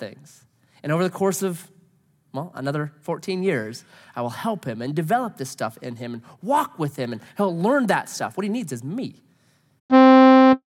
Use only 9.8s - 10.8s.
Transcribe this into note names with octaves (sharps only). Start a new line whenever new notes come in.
C4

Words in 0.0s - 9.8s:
things. And over the course of, well, another 14 years, I will help him and develop this stuff in him and walk with him, and he'll learn that stuff. What he needs is me.